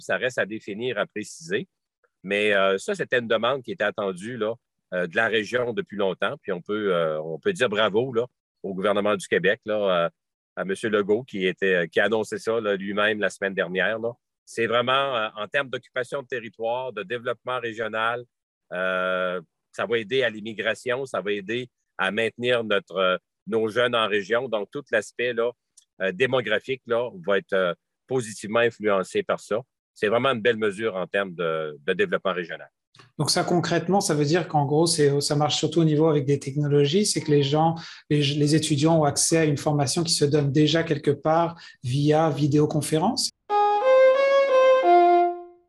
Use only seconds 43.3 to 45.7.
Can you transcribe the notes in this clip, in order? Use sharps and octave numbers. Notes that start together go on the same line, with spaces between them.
G#4
C5
C#5
C5
F4